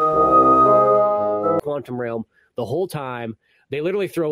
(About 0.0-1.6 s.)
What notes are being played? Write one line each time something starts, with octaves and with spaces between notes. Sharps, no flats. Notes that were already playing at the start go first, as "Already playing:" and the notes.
Already playing: D#3 D#6
C2
C3
G#3
G#3
G#2
E3 E6